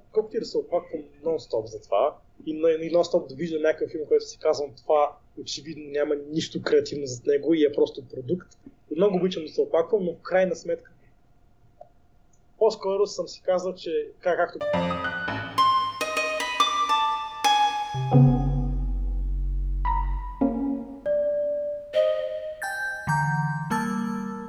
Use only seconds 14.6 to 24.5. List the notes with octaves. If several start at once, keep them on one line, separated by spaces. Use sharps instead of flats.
D5
F2
D#6
F#6
A1
C6
D#5
D#5
B5
D6
A5
G#5
C3
C#3 B3 C4
F#1
A#5 B5
A#3 C#4
D5
C5 D#5
G5 G#5 G6 A6
D3 E3 A#5 G6
G3 A#3 A#4 A5 E6 A6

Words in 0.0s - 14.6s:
колкото и да се опаквам нон-стоп за това, и, и нон-стоп да виждам някакъв филм, който си казвам това очевидно няма нищо креативно зад него и е просто продукт. Много обичам да се опаквам, но в крайна сметка по-скоро съм си казал, че, как, както